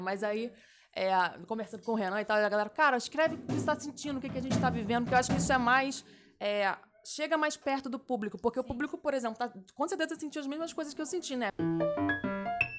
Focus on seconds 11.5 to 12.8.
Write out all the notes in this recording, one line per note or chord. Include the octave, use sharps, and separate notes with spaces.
E3
D5
G2
G#6
G3
F5
E7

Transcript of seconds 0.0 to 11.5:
Mas aí, é, conversando com o Renan e tal, a galera, cara, escreve o que você está sentindo, o que, que a gente está vivendo, porque eu acho que isso é mais. É, chega mais perto do público, porque Sim. o público, por exemplo, tá, com certeza sentiu as mesmas coisas que eu senti, né?